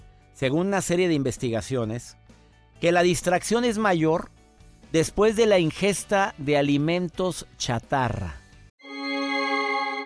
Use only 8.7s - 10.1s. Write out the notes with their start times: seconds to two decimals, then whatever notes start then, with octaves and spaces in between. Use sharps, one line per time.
8.86 C#4 G#4 C#6 C7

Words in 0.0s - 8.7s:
según una serie de investigaciones, que la distracción es mayor después de la ingesta de alimentos chatarra.